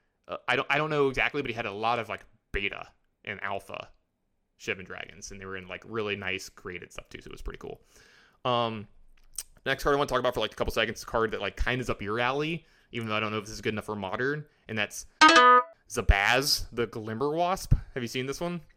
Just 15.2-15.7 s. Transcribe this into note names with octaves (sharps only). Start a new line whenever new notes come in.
D#4
E4
B3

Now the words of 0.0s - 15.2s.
uh, I don't I don't know exactly, but he had a lot of like beta and alpha Shivan dragons, and they were in like really nice created stuff too. So it was pretty cool. Um, next card I want to talk about for like a couple seconds. a card that like kind of is up your alley, even though I don't know if this is good enough for modern, and that's